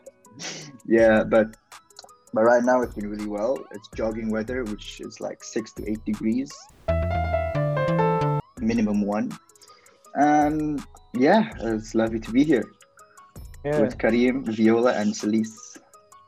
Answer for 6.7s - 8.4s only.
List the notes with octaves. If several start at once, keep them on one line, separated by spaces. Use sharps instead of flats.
E2 E5
F2
E2 F5
F5
E5
D3 D5
C5
E3
A4
D3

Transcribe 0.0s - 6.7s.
yeah, but but right now it's been really well. It's jogging weather, which is like six to eight degrees,